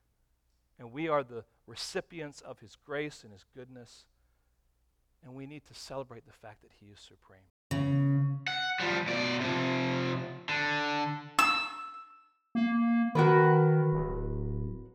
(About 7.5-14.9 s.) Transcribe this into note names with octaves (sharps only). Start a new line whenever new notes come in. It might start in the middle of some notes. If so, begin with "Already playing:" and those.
C#3
F#5
F3 G3
B2 D5
C3 F3
D3
E6
A#3
D#3 F#4 A#4 B4
D1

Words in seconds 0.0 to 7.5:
and we are the recipients of his grace and his goodness. And we need to celebrate the fact that he is supreme.